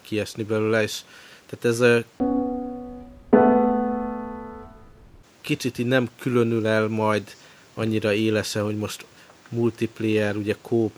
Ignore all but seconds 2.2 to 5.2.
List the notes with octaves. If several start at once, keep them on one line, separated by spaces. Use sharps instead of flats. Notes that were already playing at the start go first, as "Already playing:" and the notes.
Already playing: B3 C#4
A3 B3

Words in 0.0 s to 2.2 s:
kiesni belőle, és tehát ez a